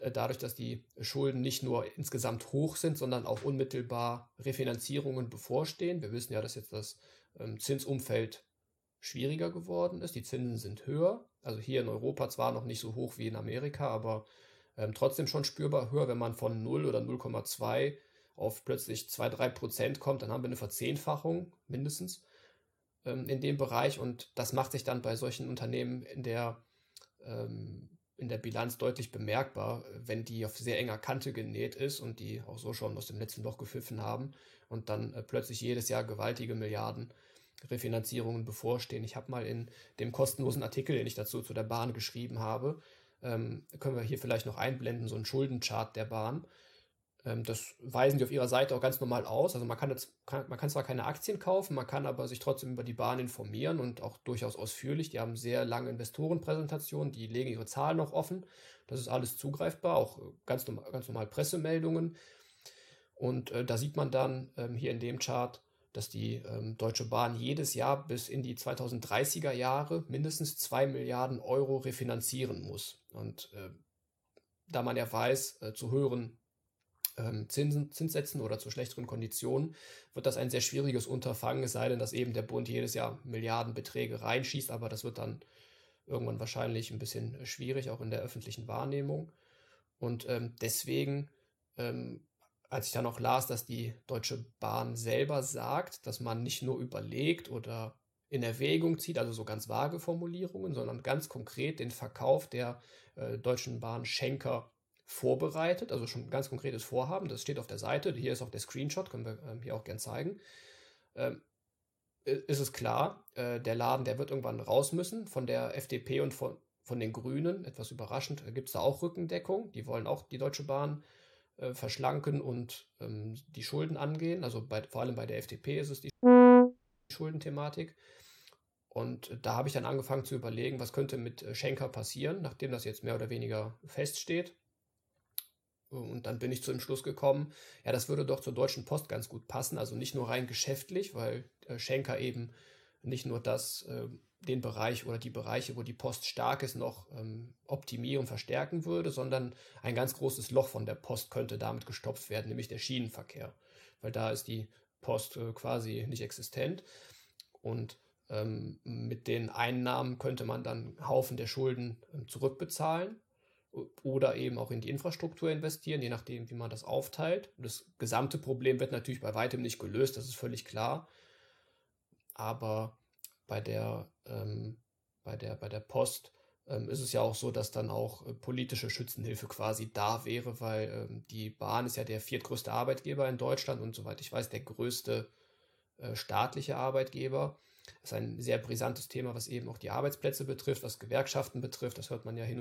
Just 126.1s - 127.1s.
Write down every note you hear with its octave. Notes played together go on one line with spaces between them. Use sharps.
B3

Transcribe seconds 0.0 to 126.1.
dadurch, dass die Schulden nicht nur insgesamt hoch sind, sondern auch unmittelbar Refinanzierungen bevorstehen. Wir wissen ja, dass jetzt das ähm, Zinsumfeld schwieriger geworden ist. Die Zinsen sind höher. Also hier in Europa zwar noch nicht so hoch wie in Amerika, aber ähm, trotzdem schon spürbar höher, wenn man von 0 oder 0,2 auf plötzlich 2, 3 Prozent kommt, dann haben wir eine Verzehnfachung mindestens ähm, in dem Bereich und das macht sich dann bei solchen Unternehmen in der, ähm, in der Bilanz deutlich bemerkbar, wenn die auf sehr enger Kante genäht ist und die auch so schon aus dem letzten Loch gepfiffen haben und dann äh, plötzlich jedes Jahr gewaltige Milliarden Refinanzierungen bevorstehen. Ich habe mal in dem kostenlosen Artikel, den ich dazu zu der Bahn geschrieben habe, ähm, können wir hier vielleicht noch einblenden, so einen Schuldenchart der Bahn. Ähm, das weisen die auf ihrer Seite auch ganz normal aus. Also man kann, jetzt, kann, man kann zwar keine Aktien kaufen, man kann aber sich trotzdem über die Bahn informieren und auch durchaus ausführlich. Die haben sehr lange Investorenpräsentationen, die legen ihre Zahlen noch offen. Das ist alles zugreifbar, auch ganz normal, ganz normal Pressemeldungen. Und äh, da sieht man dann ähm, hier in dem Chart, dass die ähm, Deutsche Bahn jedes Jahr bis in die 2030er Jahre mindestens zwei Milliarden Euro refinanzieren muss. Und äh, da man ja weiß, äh, zu höheren Zinsen, Zinssätzen oder zu schlechteren Konditionen, wird das ein sehr schwieriges Unterfangen, es sei denn, dass eben der Bund jedes Jahr Milliardenbeträge reinschießt, aber das wird dann irgendwann wahrscheinlich ein bisschen schwierig, auch in der öffentlichen Wahrnehmung. Und ähm, deswegen ähm, als ich dann auch las, dass die Deutsche Bahn selber sagt, dass man nicht nur überlegt oder in Erwägung zieht, also so ganz vage Formulierungen, sondern ganz konkret den Verkauf der äh, Deutschen Bahn Schenker vorbereitet, also schon ein ganz konkretes Vorhaben, das steht auf der Seite, hier ist auch der Screenshot, können wir ähm, hier auch gern zeigen. Ähm, ist es klar, äh, der Laden, der wird irgendwann raus müssen von der FDP und von, von den Grünen, etwas überraschend, äh, gibt es da auch Rückendeckung, die wollen auch die Deutsche Bahn äh, verschlanken und ähm, die Schulden angehen. Also bei, vor allem bei der FDP ist es die